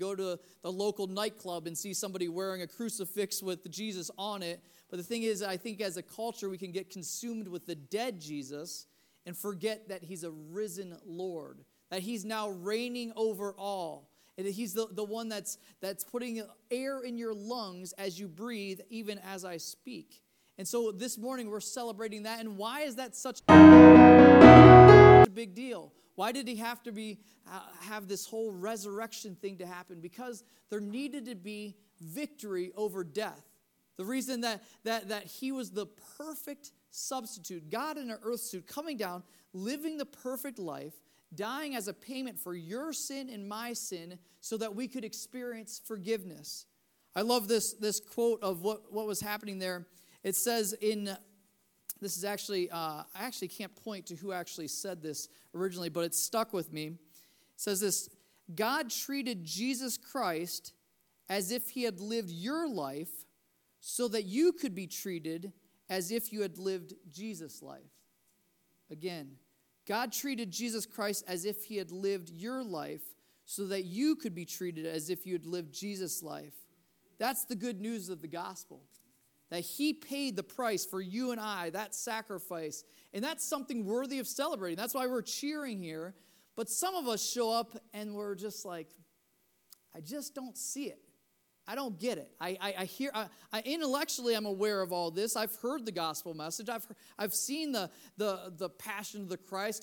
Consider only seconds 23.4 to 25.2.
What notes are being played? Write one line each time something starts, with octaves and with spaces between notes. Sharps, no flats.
F#2 D#3 D#4
B3
B3
C#4
E2 B2 E4
E4
F#4
G#4